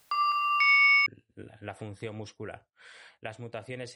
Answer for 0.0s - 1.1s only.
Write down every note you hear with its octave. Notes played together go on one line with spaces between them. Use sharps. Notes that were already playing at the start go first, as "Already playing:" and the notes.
D6
D6
C#7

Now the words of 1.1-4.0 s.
la función muscular. Las mutaciones